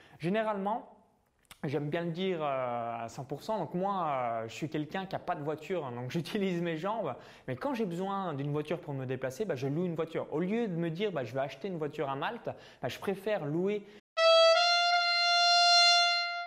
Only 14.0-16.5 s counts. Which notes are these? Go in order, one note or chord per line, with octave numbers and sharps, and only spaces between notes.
E5
F5
F5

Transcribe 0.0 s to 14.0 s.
Généralement, J'aime bien le dire euh, à 100%. Donc moi, euh, je suis quelqu'un qui a pas de voiture, hein, donc j'utilise mes jambes. Mais quand j'ai besoin d'une voiture pour me déplacer, bah, je loue une voiture. Au lieu de me dire, bah, je vais acheter une voiture à Malte, bah, je préfère louer